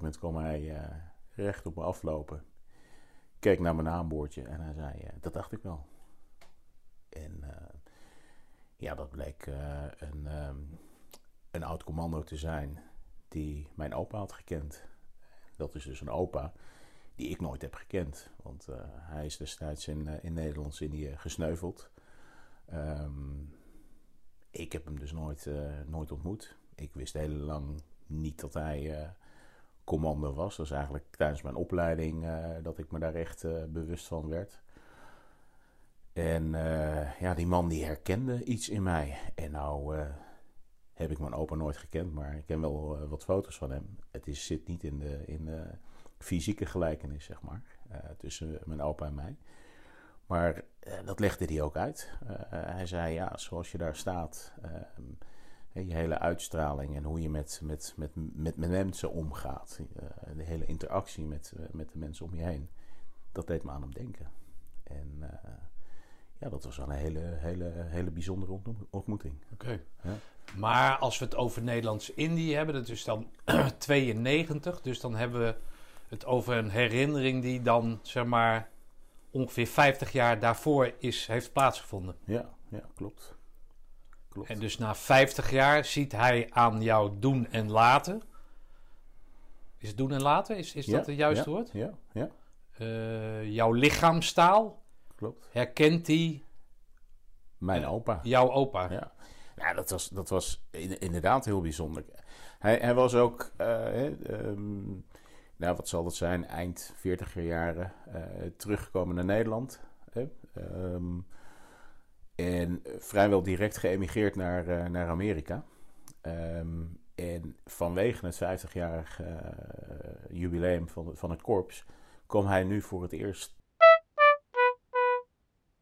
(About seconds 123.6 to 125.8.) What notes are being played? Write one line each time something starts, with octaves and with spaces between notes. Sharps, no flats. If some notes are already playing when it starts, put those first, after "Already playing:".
E5
D5
B4
B4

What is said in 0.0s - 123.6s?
moment kwam hij recht op me aflopen. Keek naar mijn naambordje en hij zei, dat dacht ik wel. En ja, dat bleek een, ehm, een oud commando te zijn die mijn opa had gekend. Dat is dus een opa die ik nooit heb gekend. Want eh, hij is destijds in, eh, in Nederlands-Indië gesneuveld. Ehm, ik heb hem dus nooit, eh, nooit ontmoet. Ik wist heel lang niet dat hij eh, commando was. Dat is eigenlijk tijdens mijn opleiding eh, dat ik me daar echt eh, bewust van werd. En eh, ja, die man die herkende iets in mij. En nou eh, heb ik mijn opa nooit gekend, maar ik ken wel eh, wat foto's van hem. Het is, zit niet in de, in de fysieke gelijkenis, zeg maar, eh, tussen mijn opa en mij. Maar eh, dat legde hij ook uit. Hij zei, ja, zoals je daar staat, ehm, je hele uitstraling en hoe je met, met, met, met, mensen omgaat. de hele interactie met, met de mensen om je heen. Dat deed me aan hem denken. En ja, dat was wel een hele, hele, hele bijzondere ontmo- ontmoeting. Oké. Ja. Maar als we het over Nederlands-Indië hebben, dat is dan 92. Dus dan hebben we het over een herinnering die dan, zeg maar, ongeveer 50 jaar daarvoor is, heeft plaatsgevonden. Ja, ja klopt. klopt. En dus na 50 jaar ziet hij aan jou doen en laten. Is het doen en laten? Is, is Ja, dat het juiste ja, woord? Ja, ja, Eh, jouw lichaamstaal klopt. herkent hij Mijn opa. jouw opa. Ja, dat, was, dat was in- inderdaad heel bijzonder. Hij, hij was ook, eh, ehm, nou wat zal dat zijn, eind 40 jaren eh, teruggekomen naar Nederland. Ehm, en vrijwel direct geëmigreerd naar, eh, naar Amerika. Ehm, en vanwege het 50-jarig eh, jubileum van, van het korps kwam hij nu voor het eerst